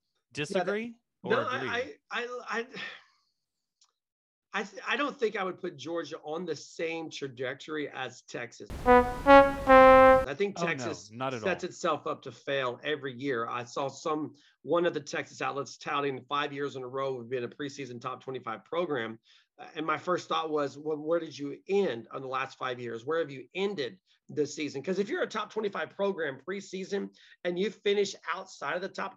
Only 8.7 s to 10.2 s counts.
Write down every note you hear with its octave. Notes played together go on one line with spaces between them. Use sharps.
B3
C#4
C4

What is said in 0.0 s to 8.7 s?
Disagree yeah, no, I, I, I, I, th- I don't think I would put Georgia on the same trajectory as Texas.